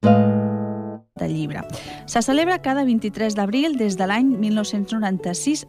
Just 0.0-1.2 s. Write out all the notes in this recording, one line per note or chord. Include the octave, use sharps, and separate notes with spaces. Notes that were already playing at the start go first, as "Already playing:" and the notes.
A2 G#3 B4 D#5 F5